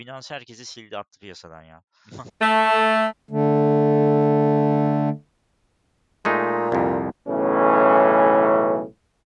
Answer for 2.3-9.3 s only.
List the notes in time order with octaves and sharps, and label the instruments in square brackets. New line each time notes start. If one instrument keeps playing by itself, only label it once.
[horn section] A3
[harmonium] D3 A3
[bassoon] A#2 [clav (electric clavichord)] G#3 A3 D#4
[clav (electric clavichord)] C2 F2
[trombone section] B1 A2 C#3 E3 C#4